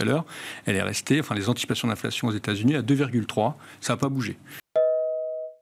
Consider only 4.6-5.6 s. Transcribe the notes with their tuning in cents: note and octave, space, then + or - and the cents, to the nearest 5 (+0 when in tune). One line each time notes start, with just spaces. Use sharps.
B4 +0 D#5 +25